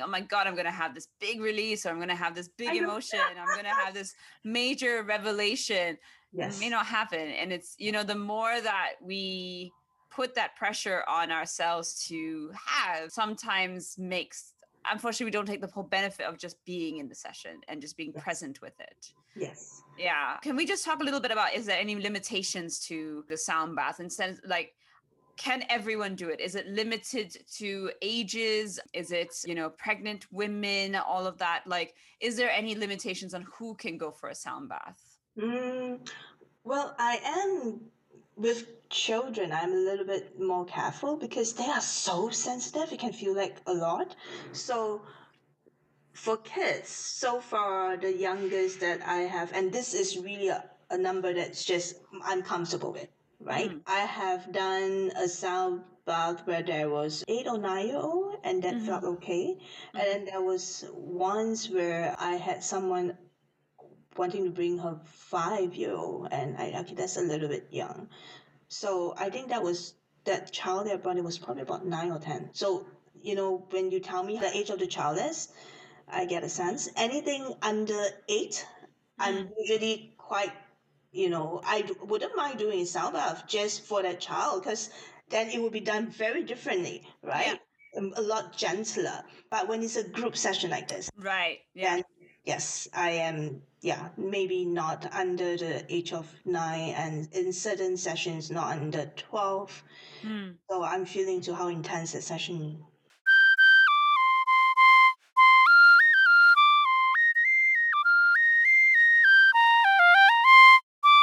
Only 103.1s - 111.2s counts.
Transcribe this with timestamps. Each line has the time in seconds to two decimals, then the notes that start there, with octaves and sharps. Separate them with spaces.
103.27 G6
103.58 G6
103.88 D6
104.16 C6
104.47 C6
104.76 C6
105.37 C6
105.66 F6
106.00 A#6
106.14 G6
106.26 F6
106.56 D6
106.85 C6
107.15 A#6
107.35 A#6
107.45 C7
107.75 A#6
107.93 D6
108.04 F6
108.35 A#6
108.65 C7
108.94 A#6
109.24 G6
109.54 A#5
109.84 G5
109.99 F5
110.15 G5
110.29 A#5
110.44 C6
111.04 D6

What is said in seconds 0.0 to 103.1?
oh my God, I'm going to have this big release or I'm going to have this big emotion. I'm going to have this major revelation. Yes. It may not happen. And it's, you know, the more that we put that pressure on ourselves to have sometimes makes unfortunately we don't take the full benefit of just being in the session and just being present with it yes yeah can we just talk a little bit about is there any limitations to the sound bath and instead like can everyone do it is it limited to ages is it you know pregnant women all of that like is there any limitations on who can go for a sound bath mm, well i am with children, I'm a little bit more careful because they are so sensitive. It can feel like a lot. So for kids, so far the youngest that I have, and this is really a, a number that's just I'm comfortable with, right? Mm. I have done a sound bath where there was eight or nine year old, and that mm-hmm. felt okay. Mm-hmm. And then there was once where I had someone wanting to bring her five year old, and I okay, that's a little bit young. So I think that was that child that brought it was probably about nine or ten. So you know, when you tell me the age of the child is, I get a sense. Anything under eight, mm. I'm usually quite, you know, I wouldn't mind doing a sound bath just for that child because then it would be done very differently, right? Yeah. A lot gentler. But when it's a group session like this, right? Yeah yes, I am, yeah, maybe not under the age of nine and in certain sessions not under 12. Mm. So I'm feeling to how intense the session